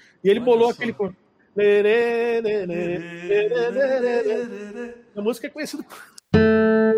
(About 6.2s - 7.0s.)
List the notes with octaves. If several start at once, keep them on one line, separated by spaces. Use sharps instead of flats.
A3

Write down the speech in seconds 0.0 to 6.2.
e ele Olha bolou só. aquele a música é conhecida